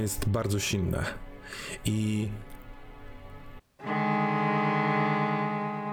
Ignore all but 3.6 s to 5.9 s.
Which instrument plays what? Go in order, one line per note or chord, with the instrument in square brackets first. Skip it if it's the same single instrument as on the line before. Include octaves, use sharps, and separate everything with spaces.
[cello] D3 D#3 [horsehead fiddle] G#3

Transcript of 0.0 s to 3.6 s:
jest bardzo silne. I